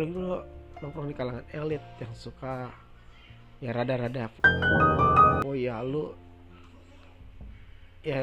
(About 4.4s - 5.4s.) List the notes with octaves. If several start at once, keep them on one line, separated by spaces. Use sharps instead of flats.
F1 G6
F#6
D#2 D#3
D#6
F1 D6
D#6